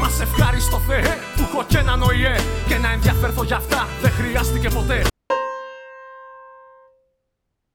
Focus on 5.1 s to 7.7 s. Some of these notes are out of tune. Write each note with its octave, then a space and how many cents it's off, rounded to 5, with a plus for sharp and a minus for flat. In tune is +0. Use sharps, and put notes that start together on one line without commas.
C5 +10 A#5 +0